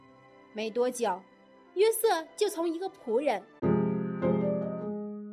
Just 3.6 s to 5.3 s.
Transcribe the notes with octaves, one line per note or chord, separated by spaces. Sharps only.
C3 F3 G#3
C3 F3 G#3 C5
D5
D#5
G#3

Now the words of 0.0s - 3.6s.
没多久，约瑟就从一个仆人